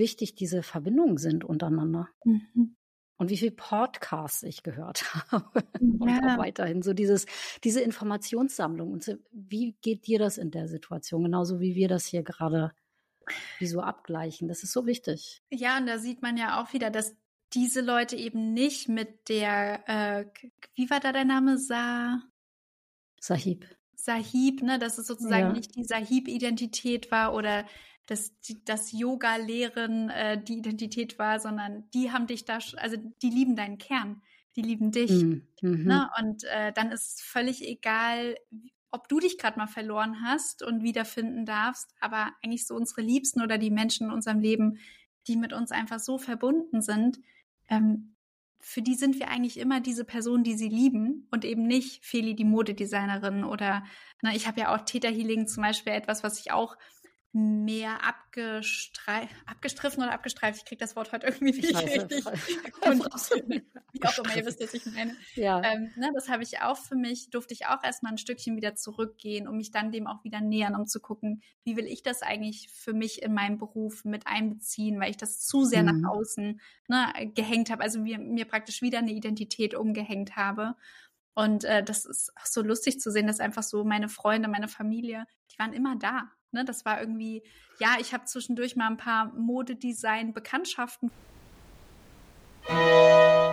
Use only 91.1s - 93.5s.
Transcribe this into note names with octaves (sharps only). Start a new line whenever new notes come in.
E3 B4 D#5